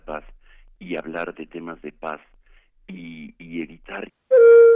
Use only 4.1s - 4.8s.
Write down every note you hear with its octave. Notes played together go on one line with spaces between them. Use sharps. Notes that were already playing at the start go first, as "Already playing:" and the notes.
C5
A#4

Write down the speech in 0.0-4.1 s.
paz y hablar de temas de paz y, y, evitar